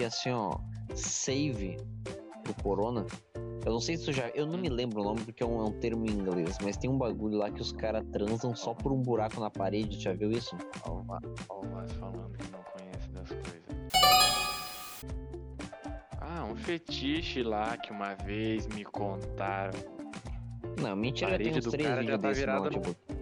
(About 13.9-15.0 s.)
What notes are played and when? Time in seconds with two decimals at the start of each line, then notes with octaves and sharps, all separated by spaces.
13.94 F#5
14.03 D5
14.12 D#6
14.20 G#5